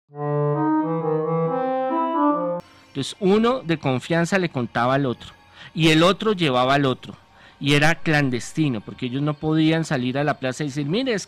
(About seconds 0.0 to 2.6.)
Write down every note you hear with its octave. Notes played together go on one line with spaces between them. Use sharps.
D3
D#4
E3
D#3
E3
C4
E4
D4
F3